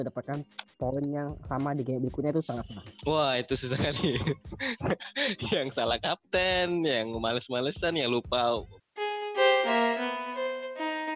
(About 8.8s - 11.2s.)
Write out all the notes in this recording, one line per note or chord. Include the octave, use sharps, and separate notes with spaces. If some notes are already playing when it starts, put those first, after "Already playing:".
G#4
G4 C5
A#3 E5
B3
C5
D#4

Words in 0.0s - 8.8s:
untuk dapatkan poin yang sama di game berikutnya itu sangat susah Wah itu susah kali. yang salah kapten, yang males-malesan, yang lupa.